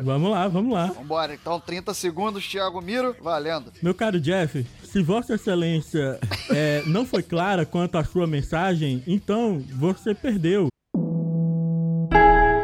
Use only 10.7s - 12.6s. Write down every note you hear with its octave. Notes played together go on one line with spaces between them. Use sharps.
E3
D1 E4 G#4